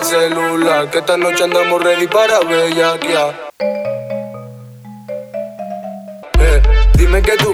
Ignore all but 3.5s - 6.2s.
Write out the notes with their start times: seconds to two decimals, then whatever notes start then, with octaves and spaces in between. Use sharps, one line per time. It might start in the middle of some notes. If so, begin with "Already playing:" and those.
3.60 G#3 C5 D5
3.75 D5
3.85 B2 C#5 D#5
4.10 G#3 C#5 D#5
4.34 B2
4.60 B2
4.85 G#3
5.08 G#3 C5 D5
5.34 G#3 D5 E5
5.58 G3 D#5 F5
5.70 D#5 F5
5.83 G3 E5 F#5
6.08 D#5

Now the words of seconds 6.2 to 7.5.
Eh, dime que tú